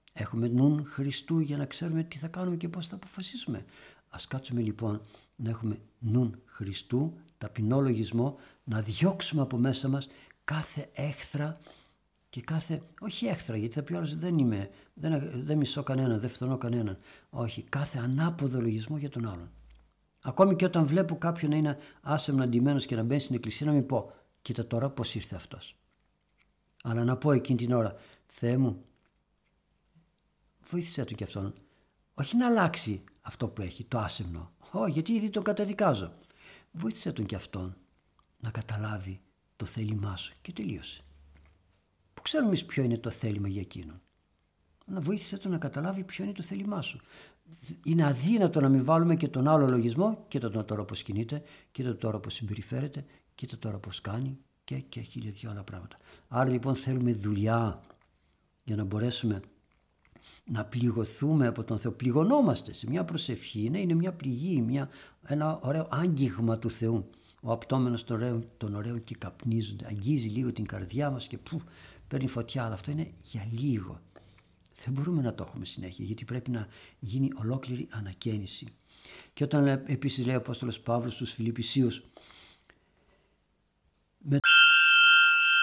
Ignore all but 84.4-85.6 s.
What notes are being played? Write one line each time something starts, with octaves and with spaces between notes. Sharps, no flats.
F6 G6 E7 F7 G7